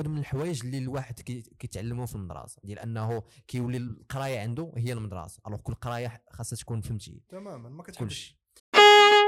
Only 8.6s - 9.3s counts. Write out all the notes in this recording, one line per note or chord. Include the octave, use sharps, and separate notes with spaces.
G#4